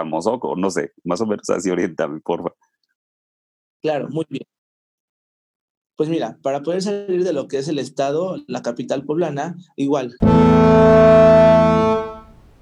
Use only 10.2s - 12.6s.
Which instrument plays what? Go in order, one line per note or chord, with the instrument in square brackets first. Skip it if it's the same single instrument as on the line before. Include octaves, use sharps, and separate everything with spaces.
[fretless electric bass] E2 A2 [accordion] A3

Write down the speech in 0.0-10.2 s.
Amozoc o no sé, más o menos así oriéntame, porfa. Claro, muy bien. Pues mira, para poder salir de lo que es el estado, la capital poblana, igual,